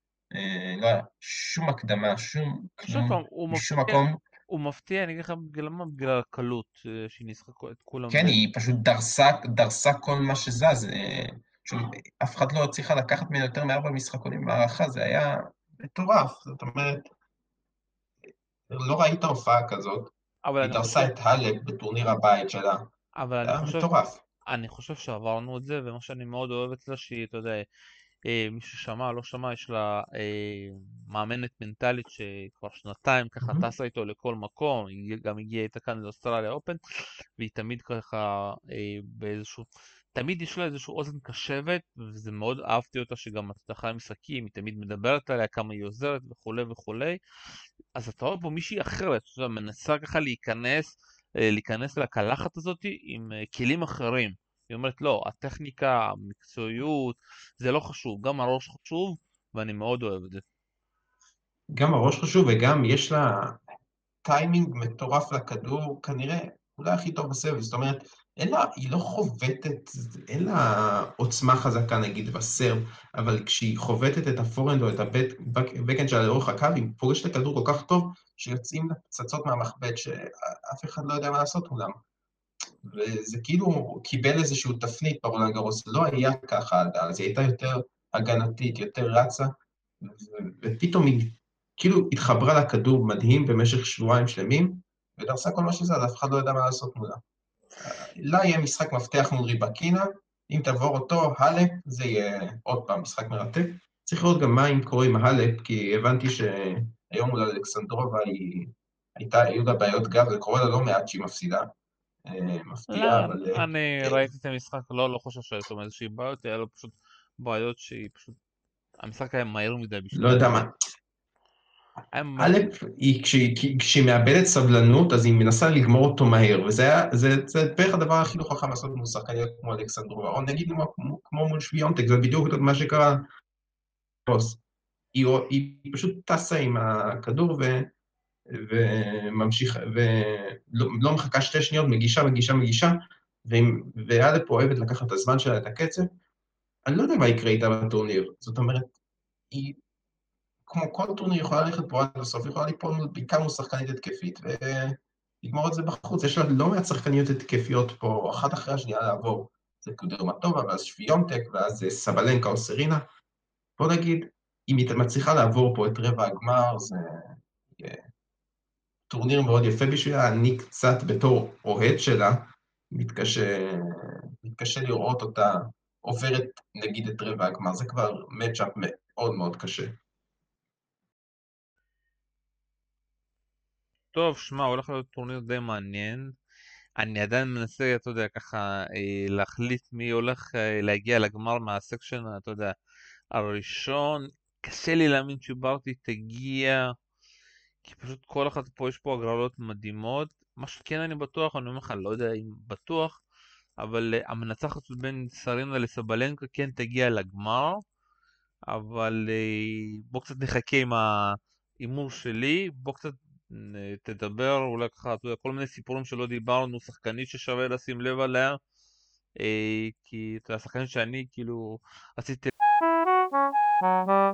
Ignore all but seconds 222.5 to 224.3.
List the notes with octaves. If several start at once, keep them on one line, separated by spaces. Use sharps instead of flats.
G#5
E4
F#4
C#4
G#5
F#3
G3